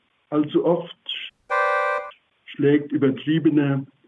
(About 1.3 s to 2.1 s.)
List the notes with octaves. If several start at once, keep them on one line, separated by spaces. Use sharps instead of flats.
B4 C5 D5 G5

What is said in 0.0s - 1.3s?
Allzu oft